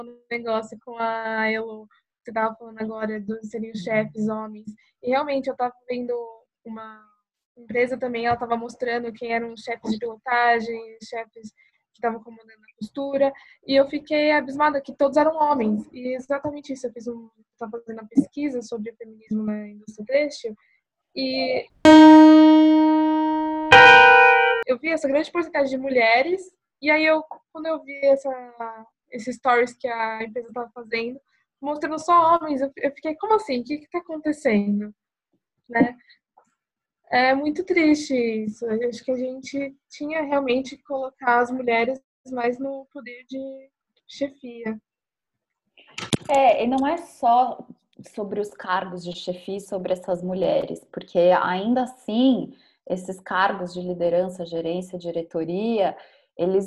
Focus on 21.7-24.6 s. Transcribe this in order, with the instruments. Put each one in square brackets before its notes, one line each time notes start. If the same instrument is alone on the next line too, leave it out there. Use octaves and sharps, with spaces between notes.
[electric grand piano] D#4
[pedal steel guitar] A#4 B4 G5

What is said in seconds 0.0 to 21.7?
um negócio com a Elo. Você estava falando agora dos seriam chefes homens. E realmente eu estava vendo uma empresa também, ela estava mostrando quem eram os chefes de pilotagem, chefes que estavam comandando a costura, e eu fiquei abismada que todos eram homens. E exatamente isso, eu fiz um, estava fazendo uma pesquisa sobre feminismo na indústria têxtil, e